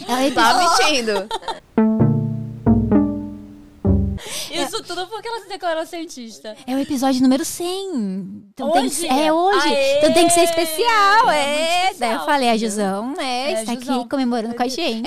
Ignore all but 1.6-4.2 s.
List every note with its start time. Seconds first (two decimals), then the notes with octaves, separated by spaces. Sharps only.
1.78 A3
2.00 A#2 D3 A3
2.66 B1 G#2 A3 A#3
2.92 G#3 D4
3.85 C#2 F#2 G3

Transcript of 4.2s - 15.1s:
Isso tudo porque ela se declarou cientista. é o episódio número 100. Então tem que ser, Hoje? é hoje. Aê! Então tem que ser especial. É É. especial, Daí eu falei, a filho. Jusão, é, É, está Jusão. aqui comemorando com a gente.